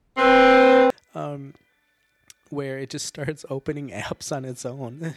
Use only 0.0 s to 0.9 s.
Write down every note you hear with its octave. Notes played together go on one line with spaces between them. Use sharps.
C4 B4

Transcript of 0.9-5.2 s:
Um, where it just starts opening apps on its own.